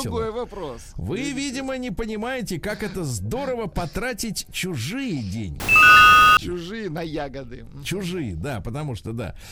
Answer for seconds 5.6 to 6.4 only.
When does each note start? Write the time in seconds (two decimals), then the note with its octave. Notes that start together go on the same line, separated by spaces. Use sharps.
5.69 E7
5.76 D#6
5.83 F#6
5.90 D#6
5.97 A6